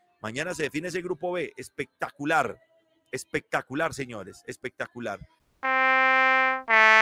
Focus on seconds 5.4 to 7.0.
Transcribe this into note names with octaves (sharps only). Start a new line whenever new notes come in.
C4
A3